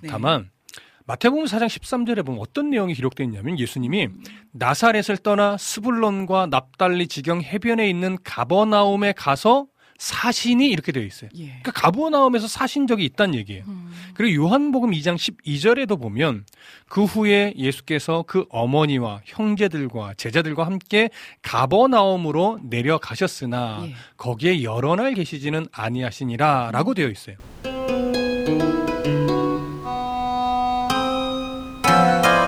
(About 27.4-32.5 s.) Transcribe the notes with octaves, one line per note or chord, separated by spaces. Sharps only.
C4
B3
G#5
D#3
E4
B4
D3
F#4
B3
C4 D#6
F3 B3 C#4 E6
F#5
E4 C5 D5 D#5 F5 G#5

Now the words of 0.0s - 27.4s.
네. 다만 마태복음 4장 13절에 보면 어떤 내용이 기록되어 있냐면 예수님이 음. 나사렛을 떠나 스불론과 납달리 지경 해변에 있는 가버나움에 가서 사신이 이렇게 되어 있어요. 예. 그러니까 가버나움에서 사신 적이 있다는 얘기예요. 음. 그리고 요한복음 2장 12절에도 보면 그 후에 예수께서 그 어머니와 형제들과 제자들과 함께 가버나움으로 내려가셨으나 예. 거기에 여러 날 계시지는 아니하시니라라고 되어 있어요.